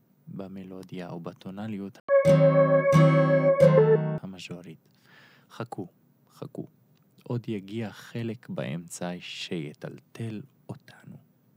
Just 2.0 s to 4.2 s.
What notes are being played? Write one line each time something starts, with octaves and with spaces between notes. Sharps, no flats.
C#5
D#3 F#3 C4
D#3 F#3 C4 E4
D#3 F#3 A3 C5
A4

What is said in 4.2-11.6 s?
המז'ורית. חכו, חכו. עוד יגיע חלק באמצע שיטלטל אותנו.